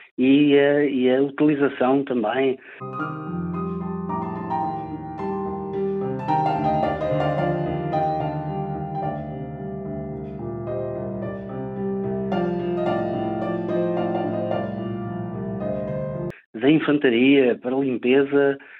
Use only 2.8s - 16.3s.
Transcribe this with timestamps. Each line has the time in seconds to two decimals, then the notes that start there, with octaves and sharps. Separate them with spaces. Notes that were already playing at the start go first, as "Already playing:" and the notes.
Already playing: C3 G3 C6 D#6
2.93 D#6
2.98 D#3 D6 F6
3.26 F2
3.53 G3 C6 D#6
3.81 G3 A5 C6
4.08 A2 A#5 D6
4.22 A5 C6
4.35 A2 A5 C6
4.50 G5 A#5
4.63 D#2
4.91 D#3
5.18 G3 A5 C6
5.46 D#2
5.73 G3
6.01 C3
6.19 A5
6.28 D#3 G5 A#5
6.46 F5 A5
6.55 D2
6.64 D#5 G5
6.83 D#2 D5 F5
7.01 C5 D#5
7.11 D3
7.20 D5 F5
7.37 F3 D5 F5
7.66 D#2
7.92 D#2 D#5 G5
8.20 D3 F5 A5
8.48 G3
8.75 D#2
8.95 G5
9.02 D2 D5 F5
9.30 C3
9.58 G3
9.85 D2
10.12 C2
10.39 A#2
10.67 G3 C5 D#5
10.95 C2
11.22 C2 D5
11.49 C3
11.76 G3
12.04 C2
12.32 F3 D5 F5
12.59 F3
12.77 D#5
12.86 A2 D5 F5
13.13 A2
13.41 F3 D5
13.68 F3 C5 D#5
13.97 A2 D5 F5
14.15 D5 F5
14.24 A2
14.33 C5 D#5
14.51 C2 D5 F5
14.78 A#2
15.06 F3
15.34 C2
15.60 D2 C5 D#5
15.88 D3 C5
16.15 F3